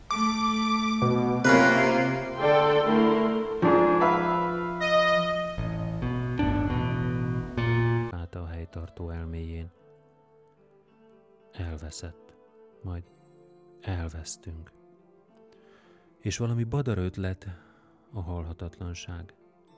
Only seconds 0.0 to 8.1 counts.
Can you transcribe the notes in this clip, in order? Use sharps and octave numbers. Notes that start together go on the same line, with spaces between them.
A3 D6
B2
C3 A#3 C#4 F4 A#4 B4
D3 A4 D5 G5 C6
D3 A3 E4 A#4 C6
G#2 F3 D4 G#4
B4 E5 F5
D#5
A1
B2
G1 D#2 A2 D4
A1 B2
A#2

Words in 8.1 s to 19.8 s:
át a helytartó elméjén. Elveszett, majd elvesztünk. És valami badar ötlet a halhatatlanság.